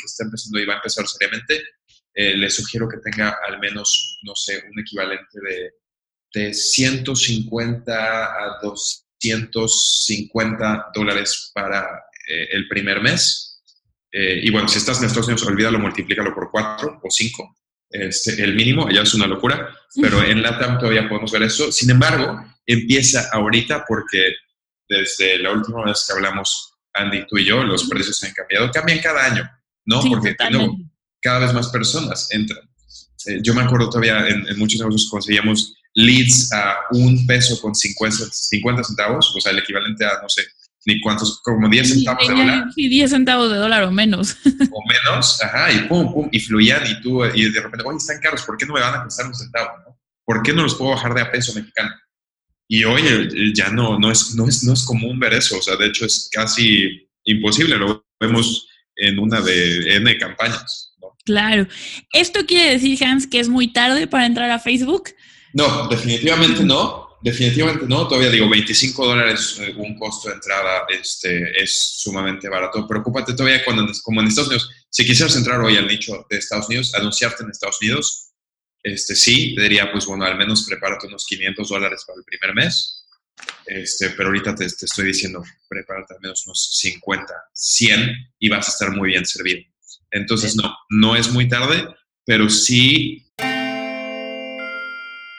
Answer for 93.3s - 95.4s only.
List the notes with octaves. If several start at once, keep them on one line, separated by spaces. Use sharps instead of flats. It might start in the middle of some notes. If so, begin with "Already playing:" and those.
A3 C4 C7 D7 F7
F6 C7